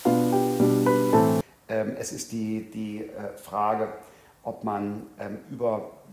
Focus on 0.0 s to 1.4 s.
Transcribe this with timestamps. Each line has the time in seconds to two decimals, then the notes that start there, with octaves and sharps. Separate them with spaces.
0.05 B2 B3 D4 F4 F5
0.32 G4 G5
0.60 B2 G3 D4
0.86 B4 B5
1.13 A2 E3 A3 C4 A4 A5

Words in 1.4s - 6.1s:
Ähm, es ist die, die äh, Frage, ob man ähm, über